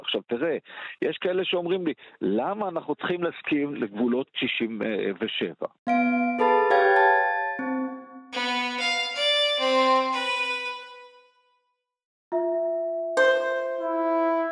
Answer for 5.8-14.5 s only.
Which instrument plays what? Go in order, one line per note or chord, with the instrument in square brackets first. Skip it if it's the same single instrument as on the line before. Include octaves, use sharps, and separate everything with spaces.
[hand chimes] B3 F5 D7
G#4 A4 B4 A5 B5 A6
G4 C#5 F5 G5 G#6 A6
A5 A6
C4
[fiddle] B3
F5
D5
C4
B4
[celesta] F4 E5
[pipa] C5
[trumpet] E4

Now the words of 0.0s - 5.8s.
עכשיו תראה, יש כאלה שאומרים לי, למה אנחנו צריכים להסכים לגבולות 67?